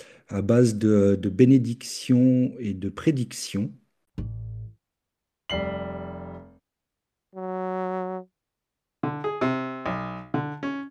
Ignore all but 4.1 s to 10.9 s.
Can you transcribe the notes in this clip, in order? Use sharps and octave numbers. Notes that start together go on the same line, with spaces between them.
A1
F1 G3 C7 F#7
F#3
D3
G#4
C3
B1
D3
C#4